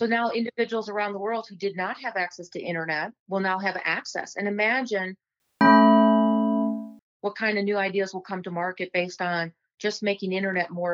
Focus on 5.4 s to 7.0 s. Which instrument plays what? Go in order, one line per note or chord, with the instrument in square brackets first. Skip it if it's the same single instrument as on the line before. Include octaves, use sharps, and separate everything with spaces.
[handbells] A3 C#4 B5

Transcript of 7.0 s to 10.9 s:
what kind of new ideas will come to market based on just making internet more